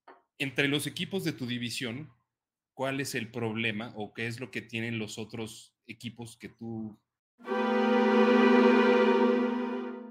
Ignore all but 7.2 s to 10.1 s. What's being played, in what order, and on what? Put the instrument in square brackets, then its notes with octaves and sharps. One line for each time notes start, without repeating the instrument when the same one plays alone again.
[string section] A3 B3 F4 G4 A#4 B4